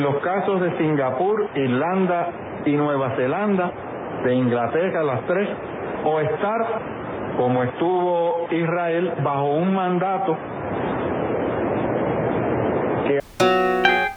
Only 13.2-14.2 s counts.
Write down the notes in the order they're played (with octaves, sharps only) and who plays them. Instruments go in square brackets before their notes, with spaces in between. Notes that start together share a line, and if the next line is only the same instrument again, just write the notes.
[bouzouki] F#3 [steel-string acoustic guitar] B3 F4 F#4
[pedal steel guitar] G#4 G5